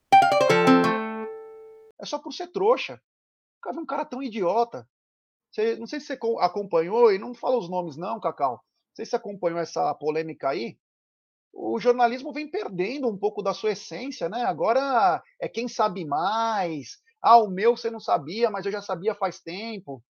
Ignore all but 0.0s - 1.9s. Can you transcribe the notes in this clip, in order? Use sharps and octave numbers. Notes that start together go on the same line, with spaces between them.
G5
F5
D5
C5
F3 A4
C4
A3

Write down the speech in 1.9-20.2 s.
É só por ser trouxa. Um cara tão idiota. Você, não sei se você acompanhou, e não fala os nomes, não, Cacau. Não sei se você acompanhou essa polêmica aí o jornalismo vem perdendo um pouco da sua essência, né? Agora é quem sabe mais. Ah, o meu você não sabia, mas eu já sabia faz tempo.